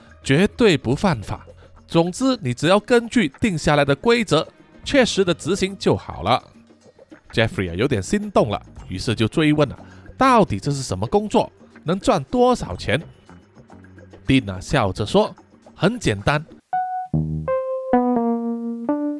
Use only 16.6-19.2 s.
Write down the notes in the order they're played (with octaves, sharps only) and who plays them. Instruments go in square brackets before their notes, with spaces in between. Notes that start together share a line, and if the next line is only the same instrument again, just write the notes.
[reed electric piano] F#5
D#2
C5
B3
A#3
D4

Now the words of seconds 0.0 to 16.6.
绝对不犯法。总之，你只要根据定下来的规则。”确实的执行就好了。Jeffrey 啊，有点心动了，于是就追问了：“到底这是什么工作？能赚多少钱？”Dina 笑着说：“很简单，